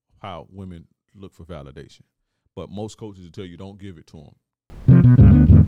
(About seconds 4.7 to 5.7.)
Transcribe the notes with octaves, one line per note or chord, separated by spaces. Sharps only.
C3 F3
B2
C#2 G2 A#2 C#3
D2 B3 D4
E2 G#2 D3 B3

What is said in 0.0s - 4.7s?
How women look for validation. But most coaches will tell you don't give it to them.